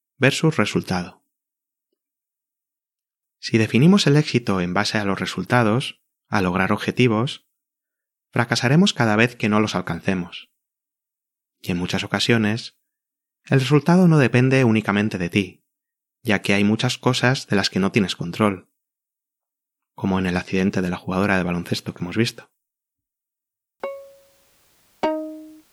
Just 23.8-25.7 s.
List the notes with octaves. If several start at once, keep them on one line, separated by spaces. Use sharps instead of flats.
C#5
D#4 A#5